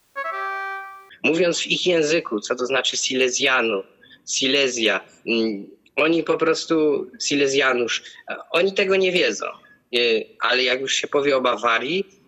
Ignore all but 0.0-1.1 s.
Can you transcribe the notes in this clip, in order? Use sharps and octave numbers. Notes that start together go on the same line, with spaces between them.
C#5
E5
G4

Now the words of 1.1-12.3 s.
Mówiąc w ich języku, co to znaczy Silesianu, Silesia, mm, oni po prostu, Silesianusz, oni tego nie wiedzą. Y, ale jak już się powie o Bawarii,